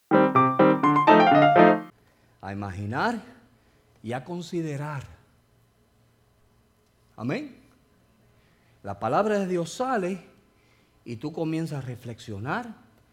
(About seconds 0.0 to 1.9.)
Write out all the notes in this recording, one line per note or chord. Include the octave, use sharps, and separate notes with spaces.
D#3 G3 C4
C3 D6
D#3 G3 C4
D3 C6
C6
F3 A3 D#4 A5
G5
F5
D3 D#5
F5
F3 A3 D#4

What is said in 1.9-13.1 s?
a imaginar y a considerar. Amén. La palabra de Dios sale y tú comienzas a reflexionar,